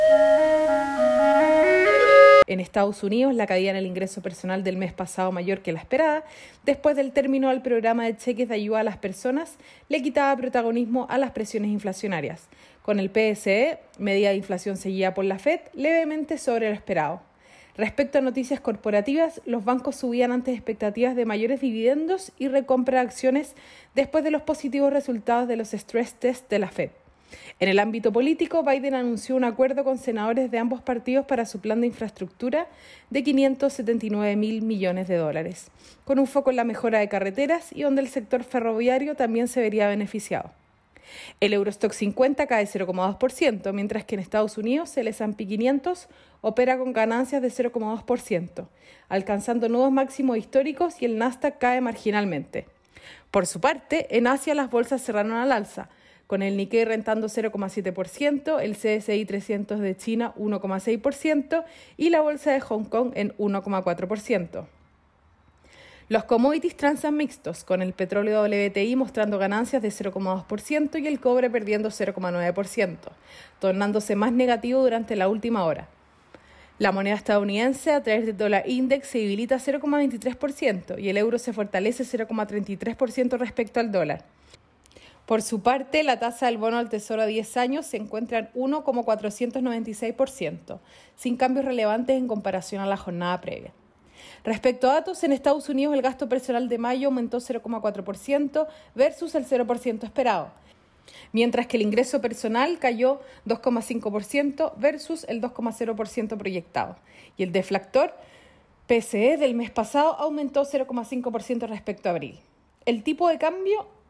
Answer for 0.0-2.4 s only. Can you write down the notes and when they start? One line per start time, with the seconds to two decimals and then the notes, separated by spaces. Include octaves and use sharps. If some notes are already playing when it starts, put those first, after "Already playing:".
Already playing: D#5
0.09 C#4
0.38 D#4
0.68 C#4
0.97 B3 D#5
1.19 C#4
1.33 C#4
1.40 D#4
1.63 F#4
1.85 G#4 D#5
1.92 C#5
1.99 B4
2.07 C#5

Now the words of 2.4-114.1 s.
En Estados Unidos, la caída en el ingreso personal del mes pasado mayor que la esperada, después del término del programa de cheques de ayuda a las personas, le quitaba protagonismo a las presiones inflacionarias. Con el PSE, medida de inflación seguida por la Fed, levemente sobre lo esperado. Respecto a noticias corporativas, los bancos subían antes expectativas de mayores dividendos y recompra de acciones después de los positivos resultados de los stress tests de la Fed. En el ámbito político, Biden anunció un acuerdo con senadores de ambos partidos para su plan de infraestructura de 579 mil millones de dólares, con un foco en la mejora de carreteras y donde el sector ferroviario también se vería beneficiado. El Eurostock 50 cae 0,2%, mientras que en Estados Unidos el S&P 500 opera con ganancias de 0,2%, alcanzando nuevos máximos históricos y el Nasdaq cae marginalmente. Por su parte, en Asia las bolsas cerraron al alza, con el Nikkei rentando 0,7%, el CSI 300 de China 1,6% y la bolsa de Hong Kong en 1,4%. Los commodities transan mixtos, con el petróleo WTI mostrando ganancias de 0,2% y el cobre perdiendo 0,9%, tornándose más negativo durante la última hora. La moneda estadounidense a través del dólar index se debilita 0,23% y el euro se fortalece 0,33% respecto al dólar. Por su parte, la tasa del bono al tesoro a 10 años se encuentra en 1,496%, sin cambios relevantes en comparación a la jornada previa. Respecto a datos, en Estados Unidos el gasto personal de mayo aumentó 0,4% versus el 0% esperado, mientras que el ingreso personal cayó 2,5% versus el 2,0% proyectado, y el deflactor PCE del mes pasado aumentó 0,5% respecto a abril. El tipo de cambio